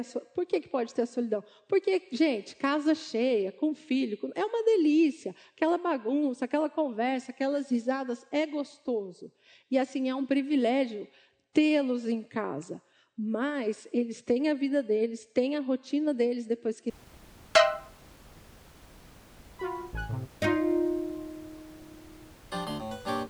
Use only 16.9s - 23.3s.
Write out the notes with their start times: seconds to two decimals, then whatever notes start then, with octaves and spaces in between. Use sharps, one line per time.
17.55 D#5 E5 G5 C6 E6 F#6
19.59 F4 F#4 B5
19.93 A1 G#5 F#6
20.09 A2 C3
20.42 D#4 F4
22.52 F3 G3 D4 F4
22.67 D2 D3 C6
22.80 A2
22.91 B4
23.05 G2 A#2 D4 G4 C#5 D6